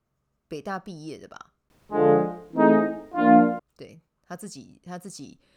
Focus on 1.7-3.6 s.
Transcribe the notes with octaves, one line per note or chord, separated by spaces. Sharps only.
D3 F3 G#3
E3 A3 C4 D#4 G#4
F3 A#3 D4 F4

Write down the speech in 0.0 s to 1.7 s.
北大毕业的吧？